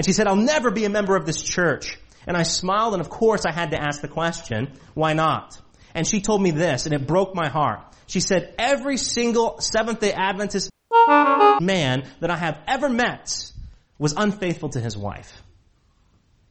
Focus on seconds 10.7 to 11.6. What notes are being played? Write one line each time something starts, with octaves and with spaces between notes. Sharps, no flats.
A#4
D4
C#4
G#4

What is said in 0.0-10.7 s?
she said, I'll never be a member of this church. And I smiled and of course I had to ask the question, why not? And she told me this and it broke my heart. She said, every single Seventh day Adventist